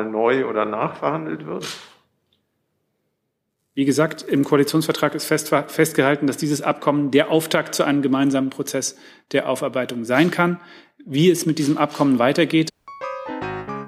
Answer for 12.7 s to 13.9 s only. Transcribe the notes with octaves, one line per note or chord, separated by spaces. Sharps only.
C#6
C5 C#5 B5 D6 D#6
C4 D#4 B4 A5
G#1 F#4 A#5 G6 D#7
C#3 G#3 G#5 D6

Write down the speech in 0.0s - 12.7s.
neu oder nachverhandelt wird? Wie gesagt, im Koalitionsvertrag ist fest, festgehalten, dass dieses Abkommen der Auftakt zu einem gemeinsamen Prozess der Aufarbeitung sein kann. Wie es mit diesem Abkommen weitergeht,